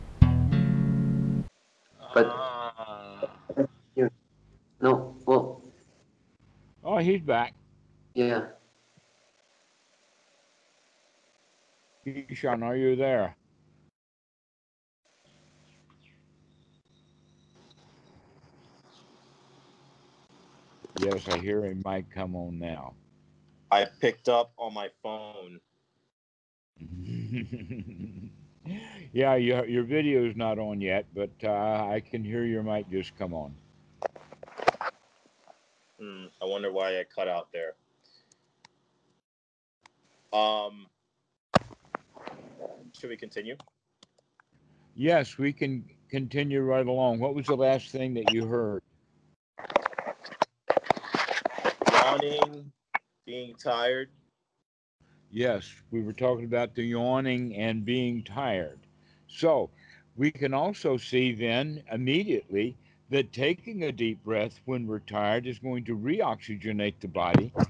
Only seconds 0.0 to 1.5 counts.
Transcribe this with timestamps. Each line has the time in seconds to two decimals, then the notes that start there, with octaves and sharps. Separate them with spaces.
0.21 E2 B2
0.51 C#3 F3 F#3 A3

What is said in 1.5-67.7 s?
But uh... no, well. Oh, he's back. Yeah. Keyshawn, are you there? Yes, I hear a mic come on now. I picked up on my phone. yeah, your your video is not on yet, but uh, I can hear your mic just come on. Hmm, I wonder why I cut out there. Um, should we continue? Yes, we can continue right along. What was the last thing that you heard? Yawning, being tired. Yes, we were talking about the yawning and being tired. So we can also see then immediately that taking a deep breath when we're tired is going to reoxygenate the body